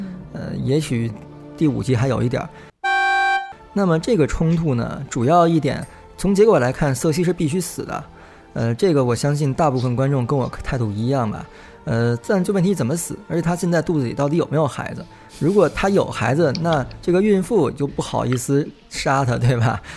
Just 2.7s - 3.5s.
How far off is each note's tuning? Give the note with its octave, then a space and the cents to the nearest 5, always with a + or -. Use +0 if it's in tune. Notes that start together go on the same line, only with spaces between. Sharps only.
F#4 -15 G5 +0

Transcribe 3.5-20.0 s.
那么这个冲突呢，主要一点从结果来看，瑟西是必须死的。呃，这个我相信大部分观众跟我态度一样吧。呃，但就问题怎么死，而且他现在肚子里到底有没有孩子？如果他有孩子，那这个孕妇就不好意思杀他，对吧？